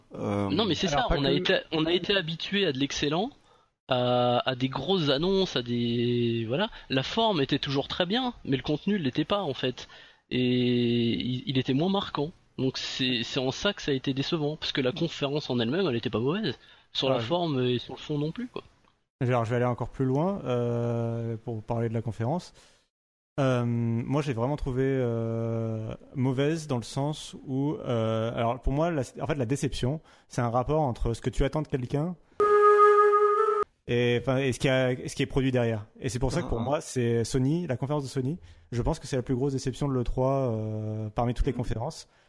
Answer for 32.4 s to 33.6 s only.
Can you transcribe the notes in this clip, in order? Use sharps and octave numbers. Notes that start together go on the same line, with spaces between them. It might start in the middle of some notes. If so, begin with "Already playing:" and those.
Already playing: G#4
A4
G#4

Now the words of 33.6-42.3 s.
et, enfin, et ce qui a, ce qui est produit derrière. Et c'est pour ça que pour Ah. moi, c'est Sony, la conférence de Sony. Je pense que c'est la plus grosse déception de l'E3 euh, parmi toutes les conférences,